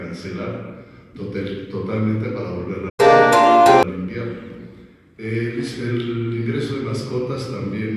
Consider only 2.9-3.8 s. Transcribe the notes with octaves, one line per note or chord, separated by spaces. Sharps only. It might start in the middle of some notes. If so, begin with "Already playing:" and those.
C3 D#3 G#3 A#3 D4
D4 F4
C3 F3 G#3 C4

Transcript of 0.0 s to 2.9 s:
cancelar totalmente para volverla